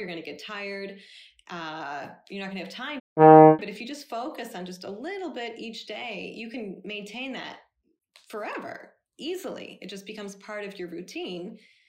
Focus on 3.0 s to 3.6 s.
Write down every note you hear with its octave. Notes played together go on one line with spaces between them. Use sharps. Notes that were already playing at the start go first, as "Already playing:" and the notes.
D#3